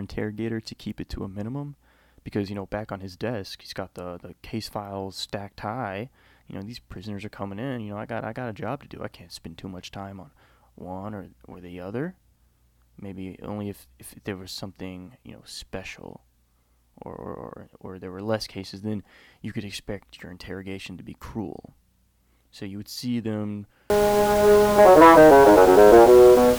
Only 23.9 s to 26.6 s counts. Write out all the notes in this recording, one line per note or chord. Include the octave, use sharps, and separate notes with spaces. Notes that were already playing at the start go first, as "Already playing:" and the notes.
Already playing: G#3
G#3
F#3
D#3
E3
D#3
C#3
G#2
F#2
F#2
G#2
A#2
B2
B2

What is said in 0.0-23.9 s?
interrogator to keep it to a minimum because, you know, back on his desk, he's got the, the case files stacked high. You know, these prisoners are coming in, you know, I got I got a job to do. I can't spend too much time on one or or the other. Maybe only if if there was something, you know, special or or or there were less cases, then you could expect your interrogation to be cruel. So you would see them